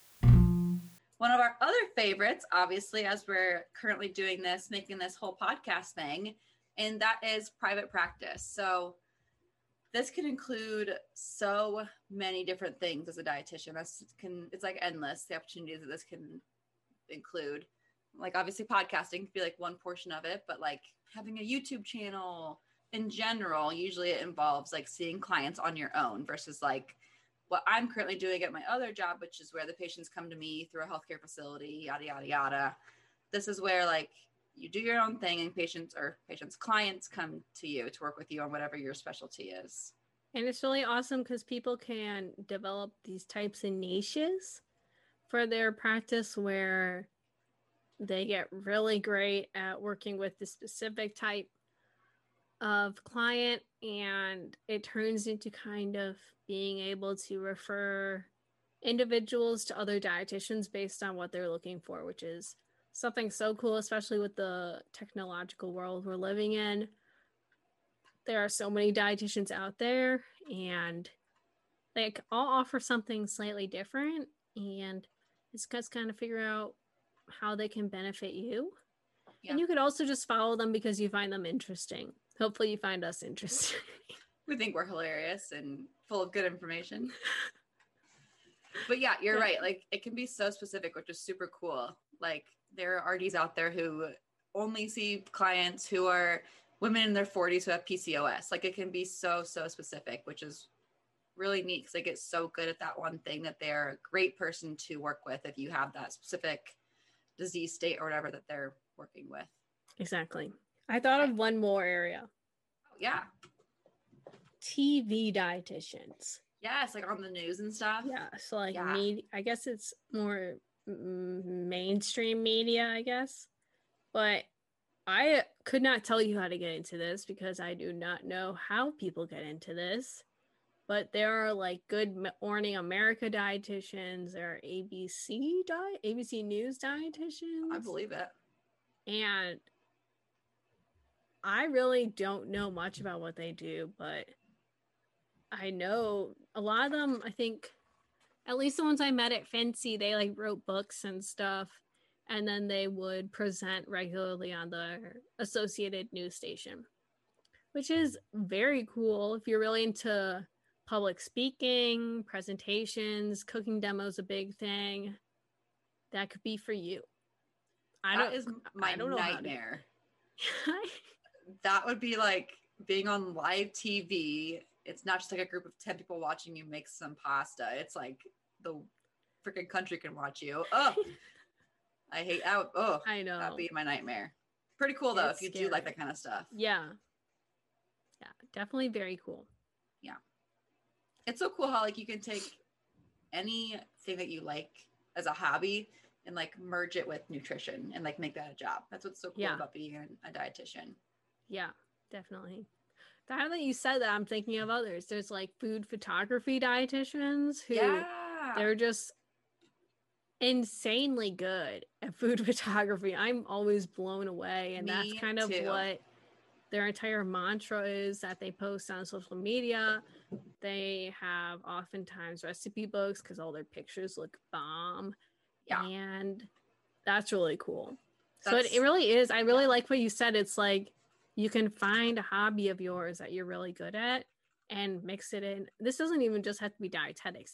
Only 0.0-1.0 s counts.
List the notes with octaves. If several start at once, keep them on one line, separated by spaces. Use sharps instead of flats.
A#2
F#3
F3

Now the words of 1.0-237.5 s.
one of our other favorites, obviously, as we're currently doing this, making this whole podcast thing, and that is private practice. So, this can include so many different things as a dietitian. This can it's like endless the opportunities that this can include. Like obviously podcasting could be like one portion of it, but like having a YouTube channel in general, usually it involves like seeing clients on your own versus like what I'm currently doing at my other job, which is where the patients come to me through a healthcare facility, yada yada yada. This is where like you do your own thing and patients or patients clients come to you to work with you on whatever your specialty is and it's really awesome because people can develop these types of niches for their practice where they get really great at working with the specific type of client and it turns into kind of being able to refer individuals to other dietitians based on what they're looking for which is something so cool, especially with the technological world we're living in. There are so many dietitians out there, and they all offer something slightly different. And it's just kind of figure out how they can benefit you. Yeah. And you could also just follow them because you find them interesting. Hopefully, you find us interesting. we think we're hilarious and full of good information. but yeah, you're yeah. right. Like it can be so specific, which is super cool. Like there are RDs out there who only see clients who are women in their 40s who have PCOS. Like it can be so, so specific, which is really neat because they get so good at that one thing that they're a great person to work with if you have that specific disease state or whatever that they're working with. Exactly. I thought of one more area. Oh, yeah. TV dietitians. Yes, like on the news and stuff. Yeah. So like yeah. me, I guess it's more mm, mainstream media, I guess. But I could not tell you how to get into this because I do not know how people get into this. But there are like good Morning America dietitians, there are ABC diet, ABC News dietitians. I believe it. And I really don't know much about what they do, but I know a lot of them, I think at least the ones I met at FNCE, they like wrote books and stuff, and then they would present regularly on the Associated News Station, which is very cool if you're really into public speaking, presentations, cooking demos, a big thing. That could be for you. I that don't, is my I don't nightmare. that would be like being on live TV it's not just like a group of 10 people watching you make some pasta. It's like the freaking country can watch you. Oh, I hate out. Oh, I know. That'd be my nightmare. Pretty cool though, it's if you scary. do like that kind of stuff. Yeah. Yeah, definitely very cool. Yeah. It's so cool how like you can take anything that you like as a hobby and like merge it with nutrition and like make that a job. That's what's so cool yeah. about being a dietitian. Yeah, definitely. Now that you said that, I'm thinking of others. There's like food photography dietitians who yeah. they're just insanely good at food photography. I'm always blown away. And Me that's kind of what their entire mantra is that they post on social media. They have oftentimes recipe books because all their pictures look bomb. Yeah. And that's really cool. That's, so it, it really is. I really yeah. like what you said. It's like you can find a hobby of yours that you're really good at and mix it in. This doesn't even just have to be dietetics.